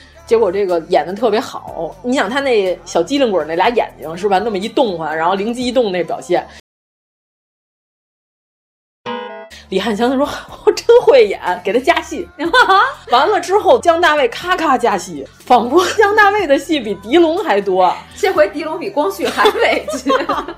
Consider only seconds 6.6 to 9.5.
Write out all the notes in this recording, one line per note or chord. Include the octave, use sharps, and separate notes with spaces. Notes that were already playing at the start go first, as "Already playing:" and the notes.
G#3 A#3 B4
E5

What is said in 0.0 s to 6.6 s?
结果这个演的特别好，你想他那小机灵鬼那俩眼睛是吧？那么一动换，然后灵机一动那表现，